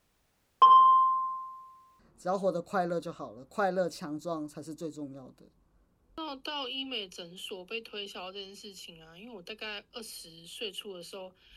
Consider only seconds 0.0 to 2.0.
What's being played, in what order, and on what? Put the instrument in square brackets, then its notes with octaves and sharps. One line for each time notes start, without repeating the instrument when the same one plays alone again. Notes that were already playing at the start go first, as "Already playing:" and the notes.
[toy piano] C6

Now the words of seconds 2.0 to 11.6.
只要活得快乐就好了，快乐强壮才是最重要的。到到医美诊所被推销这件事情啊，因为我大概二十岁初的时候，